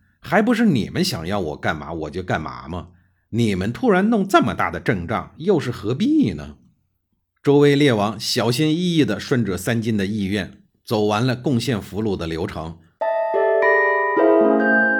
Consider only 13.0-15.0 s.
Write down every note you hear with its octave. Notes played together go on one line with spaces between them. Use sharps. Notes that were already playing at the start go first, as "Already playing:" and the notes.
D#5 E5 A5
G4 A4 D5 E5
G4 G#4 B5 A#6 D7
E4 G#4 A#4 C5 E5 F5
A3 C#4
C5 G6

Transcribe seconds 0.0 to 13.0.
还不是你们想要我干嘛我就干嘛吗？你们突然弄这么大的阵仗，又是何必呢？周威烈王小心翼翼地顺着三晋的意愿，走完了贡献俘虏的流程，